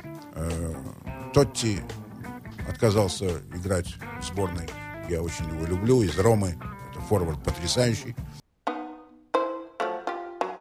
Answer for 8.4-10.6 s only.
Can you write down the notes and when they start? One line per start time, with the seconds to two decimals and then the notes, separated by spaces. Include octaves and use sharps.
8.67 B3 D#4
9.34 E4 C5
9.80 F3 F#3 A3
10.07 F4 G4
10.41 F#3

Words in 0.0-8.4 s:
э, Тотти отказался играть в сборной. Я очень его люблю. Из Ромы. Это форвард потрясающий.